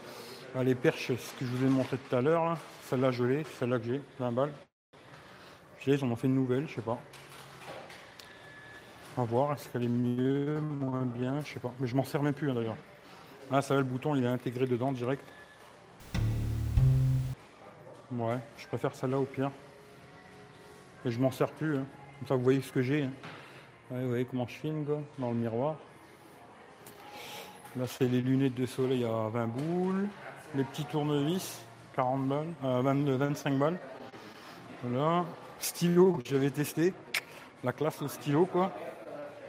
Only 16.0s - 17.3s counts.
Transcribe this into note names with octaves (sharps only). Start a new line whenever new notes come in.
D1
C3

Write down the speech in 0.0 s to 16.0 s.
Ah, les perches, ce que je vous ai montré tout à l'heure, celle-là je l'ai, celle-là que j'ai, 20 balles. J'ai, ils en fait une nouvelle, je sais pas. On va voir, est-ce qu'elle est mieux, moins bien, je sais pas. Mais je m'en sers même plus hein, d'ailleurs. Ah ça va, le bouton il est intégré dedans direct.